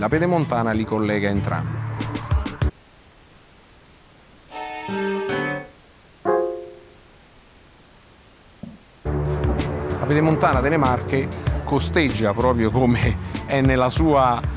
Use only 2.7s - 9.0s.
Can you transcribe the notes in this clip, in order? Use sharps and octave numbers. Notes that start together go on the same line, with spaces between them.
D#4 A4 F#5
G3 G4
D3 F#3 B3 C4
F4 F#4 G#4 C5 G#5